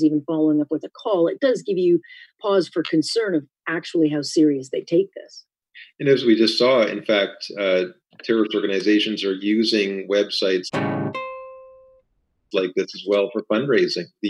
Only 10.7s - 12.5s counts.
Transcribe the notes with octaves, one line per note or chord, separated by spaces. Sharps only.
D#2 A2 C#3 G3
C5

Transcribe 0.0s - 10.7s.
even following up with a call, it does give you pause for concern of actually how serious they take this. And as we just saw, in fact, uh, terrorist organizations are using websites